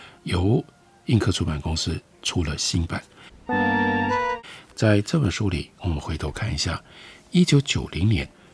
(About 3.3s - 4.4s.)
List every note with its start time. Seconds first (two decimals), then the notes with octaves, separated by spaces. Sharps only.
3.49 G2 A#3 B3 A5 A#5
4.09 B4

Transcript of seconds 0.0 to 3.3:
由印刻出版公司出了新版。